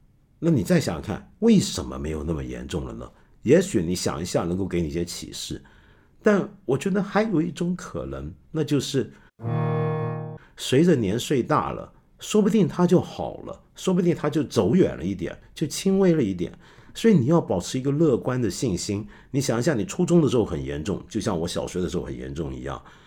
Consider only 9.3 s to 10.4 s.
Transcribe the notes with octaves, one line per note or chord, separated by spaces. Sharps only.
A#2 D#3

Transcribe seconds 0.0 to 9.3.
那你再想想看，为什么没有那么严重了呢？也许你想一下，能够给你一些启示。但我觉得还有一种可能，那就是